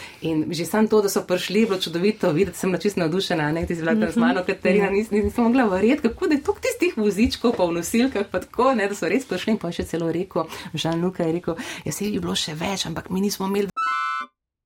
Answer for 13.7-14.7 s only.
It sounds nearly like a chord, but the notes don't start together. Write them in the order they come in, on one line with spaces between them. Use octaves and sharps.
E6 F#6 C6 D6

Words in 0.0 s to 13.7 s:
In že sam to, da so prišli, bilo čudovito videti, sem čist navdušena, ne, ti si bila tam z mano, Katarina, nisem, nisem mogla verjeti, kako da je tok tistih vozičkov pa v nosilkah, pa tako, ne, da so res prišli in pa še celo rekel, Žan Luka je rekel, ja se je bilo še več, ampak mi nismo imeli